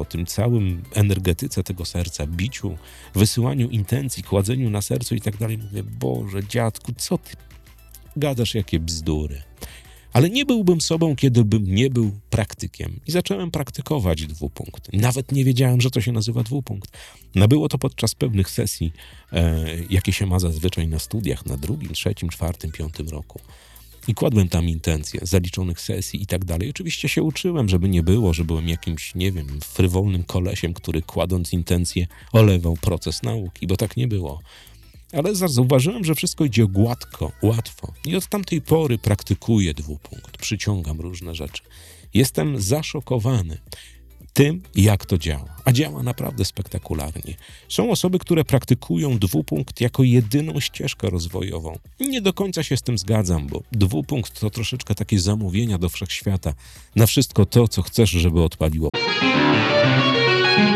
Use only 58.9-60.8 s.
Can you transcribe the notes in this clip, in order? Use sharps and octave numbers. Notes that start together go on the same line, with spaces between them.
A#4
G#4
C4
D2
A2
D5
C3
C#5
A#4
F#4
G#5
G#3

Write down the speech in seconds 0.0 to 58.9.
tym całym energetyce tego serca, biciu, wysyłaniu intencji, kładzeniu na sercu i tak dalej, mówię, Boże, dziadku, co ty gadasz, jakie bzdury. Ale nie byłbym sobą, kiedy bym nie był praktykiem. I zacząłem praktykować dwupunkt. Nawet nie wiedziałem, że to się nazywa dwupunkt. Nabyło to podczas pewnych sesji, e, jakie się ma zazwyczaj na studiach, na drugim, trzecim, czwartym, piątym roku. I kładłem tam intencje zaliczonych sesji i tak dalej. Oczywiście się uczyłem, żeby nie było, że byłem jakimś, nie wiem, frywolnym kolesiem, który kładąc intencje olewał proces nauki, bo tak nie było. Ale zauważyłem, że wszystko idzie gładko, łatwo. I od tamtej pory praktykuję dwupunkt, przyciągam różne rzeczy. Jestem zaszokowany tym, jak to działa. A działa naprawdę spektakularnie. Są osoby, które praktykują dwupunkt jako jedyną ścieżkę rozwojową. Nie do końca się z tym zgadzam, bo dwupunkt to troszeczkę takie zamówienia do wszechświata na wszystko to, co chcesz, żeby odpaliło